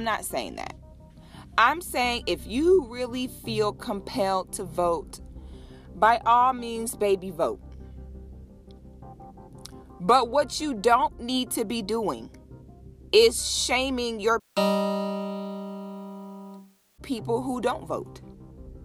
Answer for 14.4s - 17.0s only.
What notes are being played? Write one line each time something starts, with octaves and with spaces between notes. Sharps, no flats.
G3 D#4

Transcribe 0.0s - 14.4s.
not saying that. I'm saying if you really feel compelled to vote, by all means, baby, vote. But what you don't need to be doing is shaming your